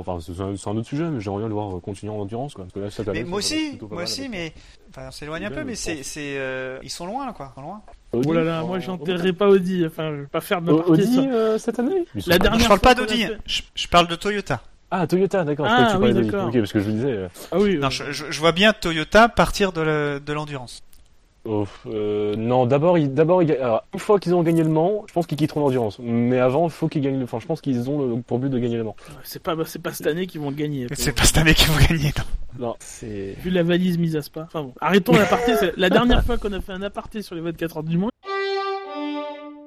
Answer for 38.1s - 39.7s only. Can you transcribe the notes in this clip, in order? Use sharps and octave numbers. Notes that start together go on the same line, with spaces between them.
G4
D4